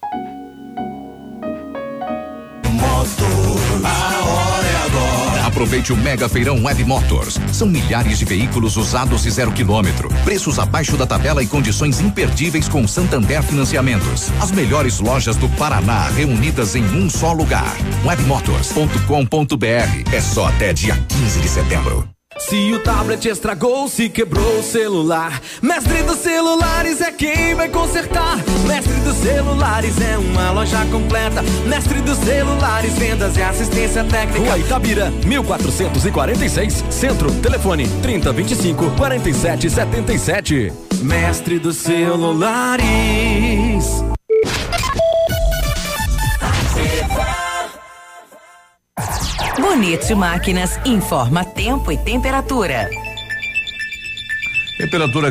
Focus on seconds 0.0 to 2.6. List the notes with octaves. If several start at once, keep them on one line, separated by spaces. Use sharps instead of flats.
G#5
C#2 C#3 A#3 F#4 F#5
C#2 C#3 A#3 F#4 F#5
D#2 C#3 A#3 D#4 D#5
C#5
F#5
D#2 C#3 A#3 D#4 D#5